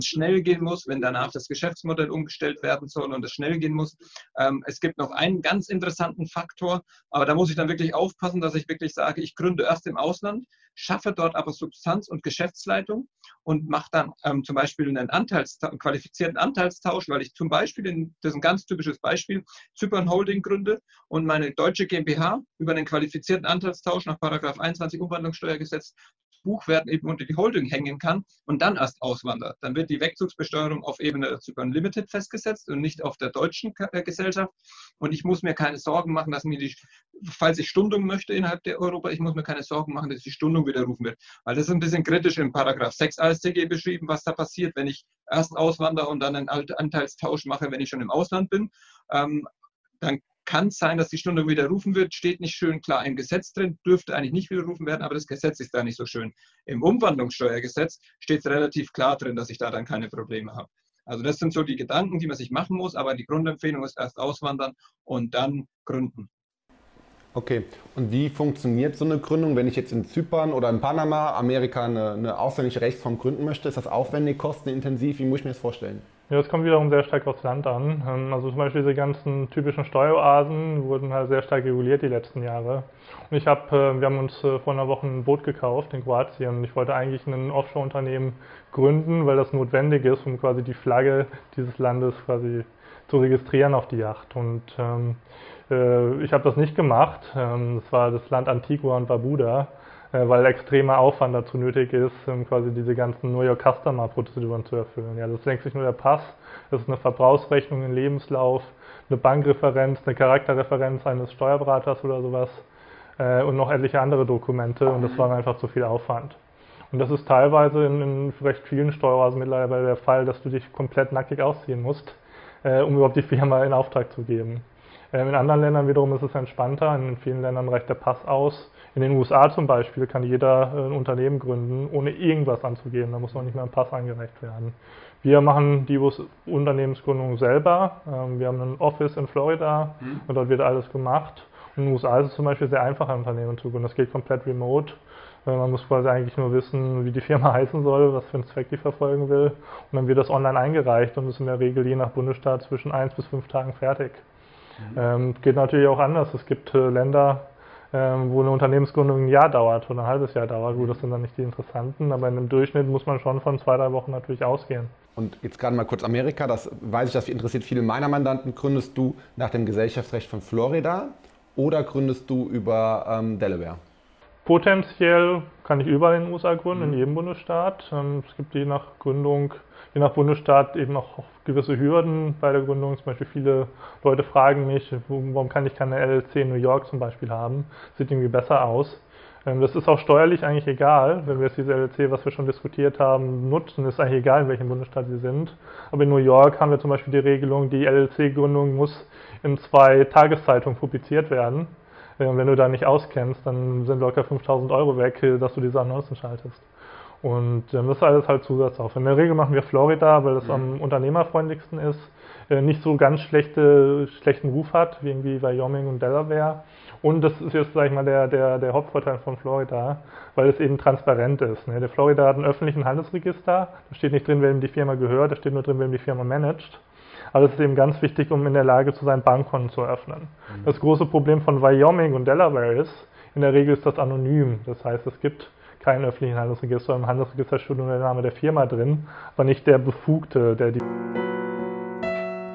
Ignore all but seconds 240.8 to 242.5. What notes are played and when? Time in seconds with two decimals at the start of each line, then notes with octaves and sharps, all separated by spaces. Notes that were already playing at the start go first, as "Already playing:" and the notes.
Already playing: A#2 F#3 B4
241.15 F#3 B4
241.59 F#3
242.03 F#3 E5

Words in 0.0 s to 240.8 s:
es schnell gehen muss, wenn danach das Geschäftsmodell umgestellt werden soll und es schnell gehen muss. Ähm, es gibt noch einen ganz interessanten Faktor, aber da muss ich dann wirklich aufpassen, dass ich wirklich sage, ich gründe erst im Ausland, schaffe dort aber Substanz und Geschäftsleitung und mache dann ähm, zum Beispiel einen, Anteilsta einen qualifizierten Anteilstausch, weil ich zum Beispiel, in, das ist ein ganz typisches Beispiel, Zypern Holding gründe und meine deutsche GmbH über einen qualifizierten Anteilstausch nach 21 Umwandlungssteuergesetz Buchwert eben unter die Holding hängen kann und dann erst auswandert. Dann wird die Wegzugsbesteuerung auf Ebene der Zypern Limited festgesetzt und nicht auf der deutschen äh, Gesellschaft. Und ich muss mir keine Sorgen machen, dass mir die, falls ich Stundung möchte innerhalb der Europa, ich muss mir keine Sorgen machen, dass die Stundung widerrufen wird. Weil das ist ein bisschen kritisch im Paragraph 6 AStG beschrieben, was da passiert, wenn ich erst auswandere und dann einen Anteilstausch mache, wenn ich schon im Ausland bin. Ähm, dann kann sein, dass die Stunde widerrufen wird, steht nicht schön klar im Gesetz drin, dürfte eigentlich nicht widerrufen werden, aber das Gesetz ist da nicht so schön. Im Umwandlungssteuergesetz steht es relativ klar drin, dass ich da dann keine Probleme habe. Also das sind so die Gedanken, die man sich machen muss, aber die Grundempfehlung ist erst auswandern und dann gründen. Okay, und wie funktioniert so eine Gründung, wenn ich jetzt in Zypern oder in Panama, Amerika eine, eine ausländische Rechtsform gründen möchte? Ist das aufwendig, kostenintensiv? Wie muss ich mir das vorstellen? Ja, das kommt wiederum sehr stark aufs Land an. Ähm, also zum Beispiel diese ganzen typischen Steueroasen wurden halt sehr stark reguliert die letzten Jahre. Und ich habe, äh, wir haben uns äh, vor einer Woche ein Boot gekauft in Kroatien und ich wollte eigentlich ein Offshore-Unternehmen gründen, weil das notwendig ist, um quasi die Flagge dieses Landes quasi zu registrieren auf die Yacht. Und ähm, äh, ich habe das nicht gemacht. Ähm, das war das Land Antigua und Barbuda. Äh, weil extremer Aufwand dazu nötig ist, um quasi diese ganzen New York Customer Prozeduren zu erfüllen. Ja, das längst nicht nur der Pass, das ist eine Verbrauchsrechnung, ein Lebenslauf, eine Bankreferenz, eine Charakterreferenz eines Steuerberaters oder sowas äh, und noch etliche andere Dokumente und das war einfach zu viel Aufwand. Und das ist teilweise in, in recht vielen Steueroasen mittlerweile der Fall, dass du dich komplett nackig ausziehen musst, äh, um überhaupt die Firma in Auftrag zu geben. In anderen Ländern wiederum ist es entspannter. In vielen Ländern reicht der Pass aus. In den USA zum Beispiel kann jeder äh, ein Unternehmen gründen, ohne irgendwas anzugeben. Da muss noch nicht mal ein Pass eingereicht werden. Wir machen die Unternehmensgründung selber. Ähm, wir haben ein Office in Florida mhm. und dort wird alles gemacht. in den USA ist es zum Beispiel sehr einfach, ein Unternehmen zu gründen. Das geht komplett remote. Äh, man muss quasi eigentlich nur wissen, wie die Firma heißen soll, was für einen Zweck die verfolgen will. Und dann wird das online eingereicht und ist in der Regel je nach Bundesstaat zwischen eins bis fünf Tagen fertig. Mhm. Ähm, geht natürlich auch anders. Es gibt äh, Länder, ähm, wo eine Unternehmensgründung ein Jahr dauert oder ein halbes Jahr dauert. Gut, das sind dann nicht die interessanten, aber in einem Durchschnitt muss man schon von zwei, drei Wochen natürlich ausgehen. Und jetzt gerade mal kurz Amerika, das weiß ich, das interessiert viele meiner Mandanten. Gründest du nach dem Gesellschaftsrecht von Florida oder gründest du über ähm, Delaware? Potenziell kann ich überall in den USA gründen, mhm. in jedem Bundesstaat. Ähm, es gibt je nach Gründung je nach Bundesstaat eben auch gewisse Hürden bei der Gründung. Zum Beispiel viele Leute fragen mich, warum kann ich keine LLC in New York zum Beispiel haben? Sieht irgendwie besser aus. Ähm, das ist auch steuerlich eigentlich egal, wenn wir jetzt diese LLC, was wir schon diskutiert haben, nutzen, ist eigentlich egal, in welchem Bundesstaat sie sind. Aber in New York haben wir zum Beispiel die Regelung, die LLC-Gründung muss in zwei Tageszeitungen publiziert werden. Und wenn du da nicht auskennst, dann sind locker 5000 Euro weg, dass du diese Annoncen schaltest. Und ähm, das ist alles halt Zusatzaufwand. In der Regel machen wir Florida, weil das mhm. am unternehmerfreundlichsten ist, äh, nicht so ganz schlechte, schlechten Ruf hat, wie irgendwie Wyoming und Delaware. Und das ist jetzt, sag ich mal, der, der, der Hauptvorteil von Florida, weil es eben transparent ist. Ne? Der Florida hat einen öffentlichen Handelsregister, da steht nicht drin, wem die Firma gehört, da steht nur drin, wem die Firma managt. Aber es ist eben ganz wichtig, um in der Lage zu sein, Bankkonten zu eröffnen. Mhm. Das große Problem von Wyoming und Delaware ist, in der Regel ist das anonym. Das heißt, es gibt keinen öffentlichen Handelsregister. Im Handelsregister steht nur der Name der Firma drin, aber nicht der Befugte, der die